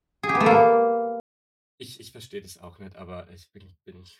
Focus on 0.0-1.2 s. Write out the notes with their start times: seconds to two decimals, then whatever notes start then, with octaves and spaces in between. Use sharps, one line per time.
0.23 G#4
0.29 G4
0.35 B3
0.40 A3
0.46 A#3